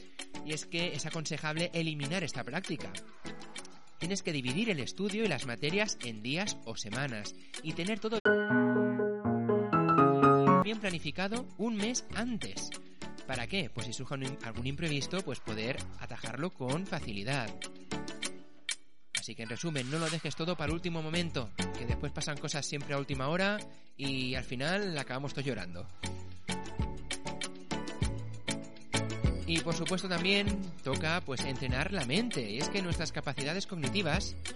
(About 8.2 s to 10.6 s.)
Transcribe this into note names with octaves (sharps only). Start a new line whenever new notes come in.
G#3 F#6
B2
G#3
G#3
A#2
G#3
E3 E6
E6
C#3 D#6
C#3 D#6
F#3 C#6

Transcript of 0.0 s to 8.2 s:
Y es que es aconsejable eliminar esta práctica. Tienes que dividir el estudio y las materias en días o semanas y tener todo